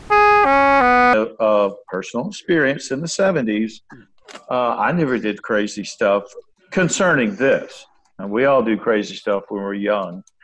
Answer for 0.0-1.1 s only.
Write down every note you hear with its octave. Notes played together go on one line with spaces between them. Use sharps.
G#4
C#4
B3